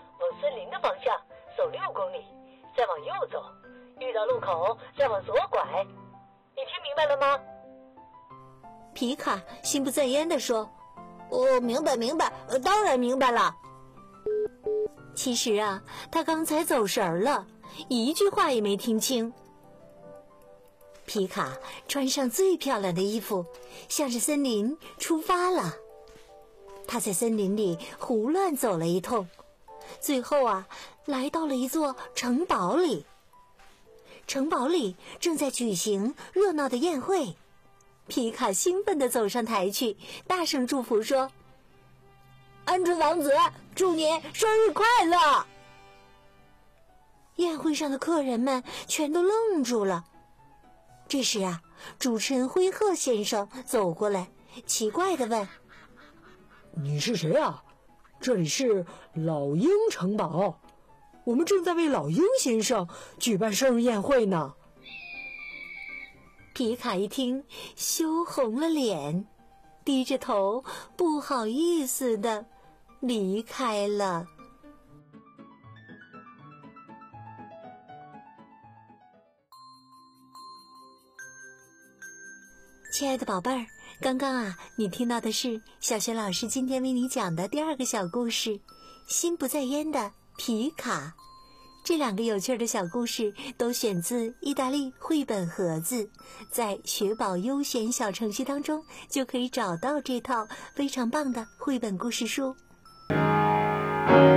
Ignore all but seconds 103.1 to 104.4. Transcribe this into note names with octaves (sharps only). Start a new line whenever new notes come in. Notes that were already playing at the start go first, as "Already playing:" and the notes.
Already playing: F#2 D#3 G#3
F#2 D#3 F#3 A#3 C#4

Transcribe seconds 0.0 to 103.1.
往森林的方向走六公里，再往右走，遇到路口再往左拐。你听明白了吗？皮卡心不在焉地说：“哦，明白明白，当然明白了。”其实啊，他刚才走神了，一句话也没听清。皮卡穿上最漂亮的衣服，向着森林出发了。他在森林里胡乱走了一通。最后啊，来到了一座城堡里。城堡里正在举行热闹的宴会，皮卡兴奋地走上台去，大声祝福说：“鹌鹑王子，祝你生日快乐！”宴会上的客人们全都愣住了。这时啊，主持人灰鹤先生走过来，奇怪地问：“你是谁啊？这里是老鹰城堡，我们正在为老鹰先生举办生日宴会呢。皮卡一听，羞红了脸，低着头，不好意思的离开了。亲爱的宝贝儿，刚刚啊，你听到的是小学老师今天为你讲的第二个小故事《心不在焉的皮卡》。这两个有趣的小故事都选自意大利绘本盒子，在学宝优选小程序当中就可以找到这套非常棒的绘本故事书。